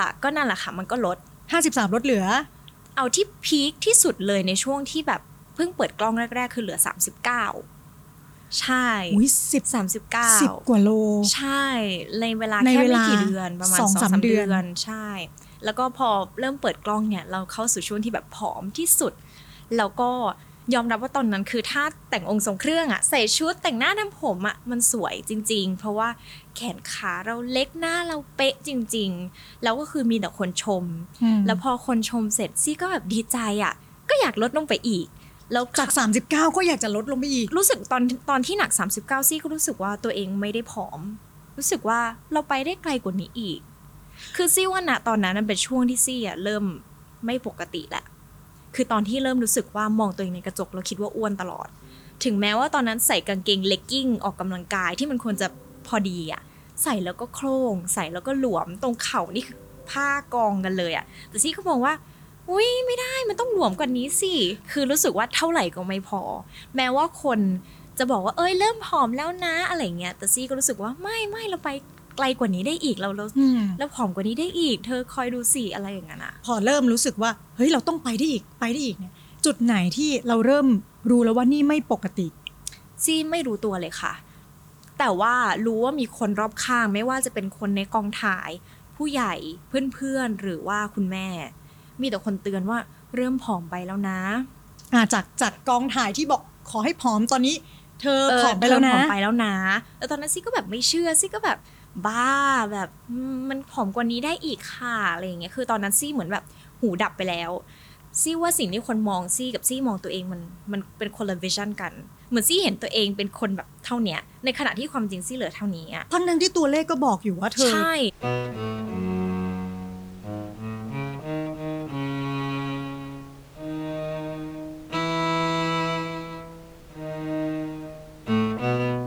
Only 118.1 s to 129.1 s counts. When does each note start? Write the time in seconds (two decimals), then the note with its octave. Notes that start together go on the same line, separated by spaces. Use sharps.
118.22 B2 B3
118.55 A2 A3
118.89 F#2 F#3
120.23 G#2
120.57 A2
120.90 C#3
121.23 D#3
121.57 D#3
121.90 C#3 C#4
123.58 D#3 D#4
124.92 E3 E4
126.93 D#3 D#4
128.27 A2 A3
128.60 B2 B3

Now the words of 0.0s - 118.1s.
ก็นั่นแหละค่ะมันก็ลดห้าสิบสามลดเหลือเอาที่พีคที่สุดเลยในช่วงที่แบบ เพิ่งเปิดกล้องแรก ๆ คือเหลือ 39 ใช่อุ้ยสิบสามสิบเก้าสิบกว่าโล ใช่ในเวลาในแค่เวไม่ลากี่เดือนประมาณสสอองงสาสามมเดืเดือนอนใช่แล้วก็พอเริ่มเปิดกล้องเนี่ย เราเข้าสู่ช่วงที่แบบผอมที่สุดแล้วก็ยอมรับว่าตอนนั้นคือถ้าแต่งองค์ทรงเครื่องอะใส่ชุดแต่งหน้าทำผมอะมันสวยจริง ๆ เพราะว่าแขนขาเราเล็กหน้าเราเป๊ะจริง ๆ แล้วก็คือมีแต่คนชมอืมแล้วพอคนชมเสร็จซี่ก็แบบดีใจอะก็อยากลดลงไปอีกแล้วจาก 39 ก็อยากจะลดลงไปอีก รู้สึกตอนตอนที่หนัก 39 ซี่ก็รู้สึกว่าตัวเองไม่ได้ผอม รู้สึกว่าเราไปได้ไกลกว่านี้อีกคือซี่ว่าณตอนนั้นมันเป็นช่วงที่ซี่อะเริ่มไม่ปกติแหละคือตอนที่เริ่มรู้สึกว่ามองตัวเองในกระจกแล้วคิดว่าอ้วนตลอดถึงแม้ว่าตอนนั้นใส่กางเกงเลกกิ้งออกกำลังกายที่มันควรจะพอดีอะใส่แล้วก็โครงใส่แล้วก็หลวมตรงเข่านี่คือผ้ากองกันเลยอะแต่ซี่ก็มองว่าอุ้ยไม่ได้มันต้องหลวมกว่านี้สิคือรู้สึกว่าเท่าไหร่ก็ไม่พอแม้ว่าคนจะบอกว่าเอ้ยเริ่มผอมแล้วนะอะไรเงี้ยแต่ซี่ก็รู้สึกว่าไม่ไม่เราไปไกลกว่านี้ได้อีกเราเราอืมเราผอมกว่านี้ได้อีก เธอคอยดูสิอะไรอย่างนั้นอะพอเริ่มรู้สึกว่าเฮ้ยเราต้องไปได้อีกไปได้อีกเนี่ยจุดไหนที่เราเริ่มรู้แล้วว่านี่ไม่ปกติซี่ไม่รู้ตัวเลยค่ะแต่ว่ารู้ว่ามีคนรอบข้างไม่ว่าจะเป็นคนในกองถ่ายผู้ใหญ่เพื่อนๆหรือว่าคุณแม่มีแต่คนเตือนว่าเริ่มผอมไปแล้วนะอ่าจากจากกองถ่ายที่บอกขอให้ผอมตอนนี้เธอเผอมไปแล้วเธนะผอมไปแล้วนะแล้วตอนนั้นซี่ก็แบบไม่เชื่อซี่ก็แบบบ้าแบบอืมมันผอมกว่านี้ได้อีกค่ะอะไรอย่างเงี้ยคือตอนนั้นซี่เหมือนแบบหูดับไปแล้วซี่ว่าสิ่งที่คนมองซี่กับซี่มองตัวเองมัน มันเป็นคนละ vision กัน เหมือนซี่เห็นตัวเองเป็นคนแบบเท่าเนี้ยในขณะที่ความจริงซี่เหลือเท่านี้อะทั้งนั้นที่ตัวเลขก็บอกอยู่ว่าเธอ ใช่